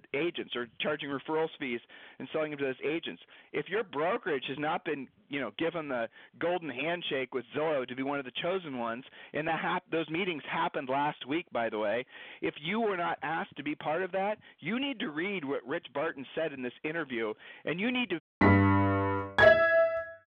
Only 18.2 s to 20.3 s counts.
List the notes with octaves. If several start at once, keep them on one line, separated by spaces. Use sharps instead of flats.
G2 B6
E5 G#6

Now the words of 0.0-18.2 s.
agents or charging referrals fees and selling them to those agents. If your brokerage has not been you know given the golden handshake with Zillow to be one of the chosen ones, and that hap- those meetings happened last week, by the way. If you were not asked to be part of that, you need to read what Rich Barton said in this interview, and you need to